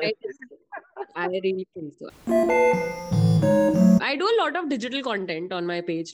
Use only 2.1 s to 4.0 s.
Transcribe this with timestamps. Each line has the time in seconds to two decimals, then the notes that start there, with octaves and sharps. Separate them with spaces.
2.27 A#3 F4 E5
2.49 B4 A5 C7
2.73 F3
3.12 A2 D3 E3
3.42 G#3 D#4 C#5
3.74 F3 F#3 A3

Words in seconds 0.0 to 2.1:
I, I really think so.